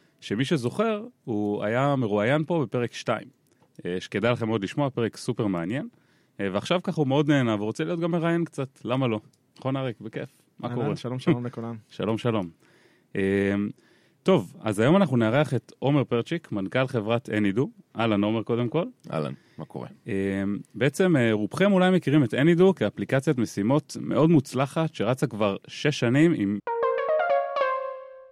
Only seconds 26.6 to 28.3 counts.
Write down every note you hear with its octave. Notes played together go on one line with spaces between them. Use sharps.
A#4
C5
C#5
D#5
F5
C#5
C#5
C5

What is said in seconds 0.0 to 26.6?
שמי שזוכר, הוא היה מרואיין פה בפרק 2, אה, שכדאי לכם מאוד לשמוע, פרק סופר מעניין. ועכשיו ככה הוא מאוד נהנה ורוצה להיות גם מראיין קצת, למה לא? נכון אריק? בכיף, מה קורה? שלום שלום לכולם. שלום שלום. טוב, אז היום אנחנו נארח את עומר פרצ'יק, מנכ"ל חברת Anydo. אהלן עומר קודם כל. אהלן, מה קורה? בעצם רובכם אולי מכירים את Anydo כאפליקציית משימות מאוד מוצלחת שרצה כבר 6 שנים עם